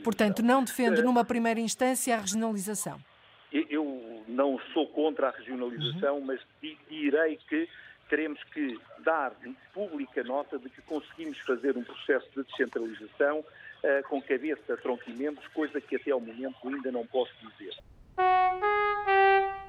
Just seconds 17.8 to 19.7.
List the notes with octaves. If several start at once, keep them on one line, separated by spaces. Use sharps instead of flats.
F#4
G#4
G4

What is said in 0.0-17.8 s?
Portanto, não defende, eh, numa primeira instância, a regionalização? Eu não sou contra a regionalização, uhum. mas direi que teremos que dar pública nota de que conseguimos fazer um processo de descentralização uh, com cabeça, tronquimentos, coisa que até ao momento ainda não posso dizer.